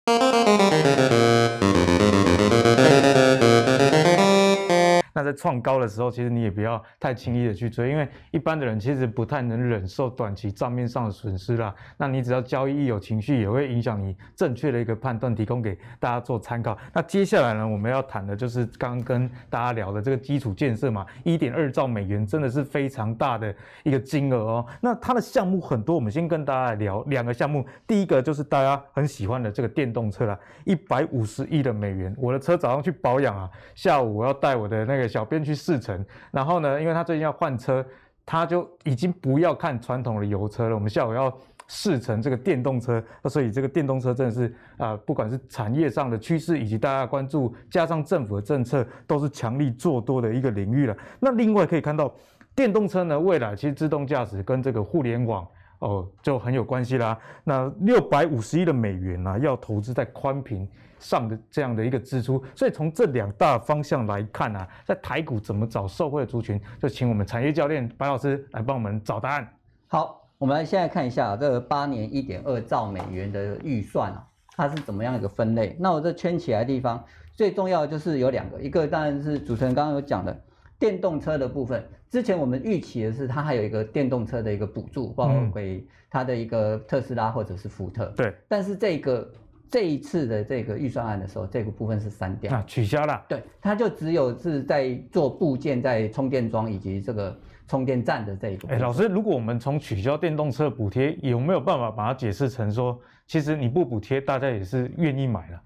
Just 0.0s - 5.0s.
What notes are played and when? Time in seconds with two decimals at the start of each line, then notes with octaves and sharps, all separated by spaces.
0.07 A#3
0.21 C4
0.33 A#3
0.46 G#3
0.59 G3
0.72 D#3
0.85 C#3
0.98 C3
1.11 A#2
1.62 G2
1.75 F2
1.88 F2
2.00 G#2
2.13 G2
2.26 F2
2.39 G#2
2.51 A#2
2.64 A#2
2.78 C3
2.84 D#3
2.90 C#3
3.03 C#3
3.15 C3
3.41 A#2
3.67 C3
3.80 C#3
3.93 D#3
4.05 F3
4.18 G3
4.69 F3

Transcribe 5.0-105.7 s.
那在创高的时候，其实你也不要太轻易的去追，因为一般的人其实不太能忍受短期账面上的损失啦。那你只要交易一有情绪，也会影响你正确的一个判断，提供给大家做参考。那接下来呢，我们要谈的就是刚跟大家聊的这个。基础建设嘛，一点二兆美元真的是非常大的一个金额哦。那它的项目很多，我们先跟大家来聊两个项目。第一个就是大家很喜欢的这个电动车啦，一百五十亿的美元。我的车早上去保养啊，下午我要带我的那个小编去试乘。然后呢，因为他最近要换车，他就已经不要看传统的油车了。我们下午要。试乘这个电动车，那所以这个电动车真的是啊、不管是产业上的趋势，以及大家关注，加上政府的政策，都是强力做多的一个领域了。那另外可以看到，电动车呢，未来其实自动驾驶跟这个互联网哦就很有关系啦。那六百五十亿的美元呢、啊，要投资在宽频上的这样的一个支出，所以从这两大方向来看啊，在台股怎么找受惠的族群，就请我们产业教练白老师来帮我们找答案。好。我们来现在看一下这个八年一点二兆美元的预算啊，它是怎么样一个分类？那我这圈起来的地方最重要的就是有两个，一个当然是主持人刚刚有讲的电动车的部分，之前我们预期的是它还有一个电动车的一个补助，包括给它的一个特斯拉或者是福特。对，但是这个这一次的这个预算案的时候，这个部分是删掉，啊，取消了。对，它就只有是在做部件，在充电桩以及这个充电站的这一个。哎，老师，如果我们从取消电动车补贴，有没有办法把它解释成说，其实你不补贴，大家也是愿意买了？